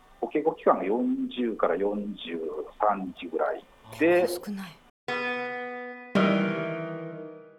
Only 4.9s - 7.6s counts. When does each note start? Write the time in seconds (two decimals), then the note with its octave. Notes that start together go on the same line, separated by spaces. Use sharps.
5.08 B3
6.15 D#3 E3 G3